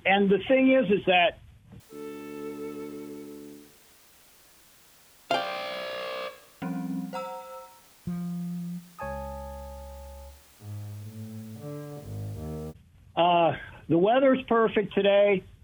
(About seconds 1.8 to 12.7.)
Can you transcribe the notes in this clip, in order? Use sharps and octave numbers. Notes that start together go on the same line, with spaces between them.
D2 A4
C5 D5 F5 G5
F3 G3 C4 C#4
C5 F#5 A#5 E6
F3
C#2 C#5 G#5 A5 D#6
G#2
A2
D3
G#1
D#2